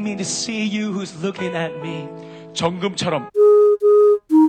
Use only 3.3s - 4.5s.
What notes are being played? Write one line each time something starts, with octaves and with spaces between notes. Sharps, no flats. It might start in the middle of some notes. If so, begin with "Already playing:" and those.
G#4
G#4
D#4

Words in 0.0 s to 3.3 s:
me to see you who's looking at me. 정금처럼